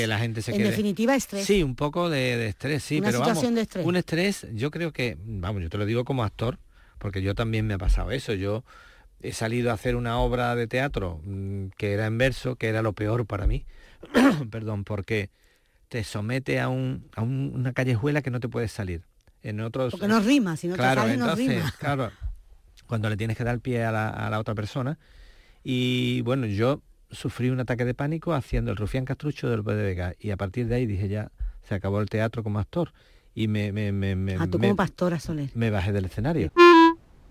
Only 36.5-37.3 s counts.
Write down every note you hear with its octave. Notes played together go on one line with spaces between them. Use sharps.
F4
E4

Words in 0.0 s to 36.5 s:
que la gente se en quede. definitiva, estrés. Sí, un poco de, de estrés, sí, Una pero situación vamos, de estrés. un estrés, yo creo que, vamos, yo te lo digo como actor, porque yo también me ha pasado eso. Yo he salido a hacer una obra de teatro mm, que era en verso, que era lo peor para mí, perdón, porque te somete a, un, a un- una callejuela que no te puedes salir. En otros, Porque no rima, si no te claro, sale, no entonces, rima. claro, cuando le tienes que dar pie a la, a la otra persona. Y bueno, yo sufrí un ataque de pánico haciendo el rufián castrucho del Vega y a partir de ahí dije ya, se acabó el teatro como actor. Y me, me, me, me, Ah, tú como pastora Soler. me bajé del escenario.